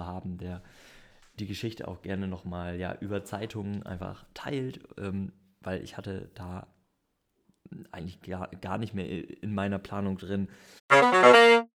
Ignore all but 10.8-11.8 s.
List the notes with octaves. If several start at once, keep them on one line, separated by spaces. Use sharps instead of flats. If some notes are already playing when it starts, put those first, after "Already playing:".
C#3
B3
F#3
B2
A#3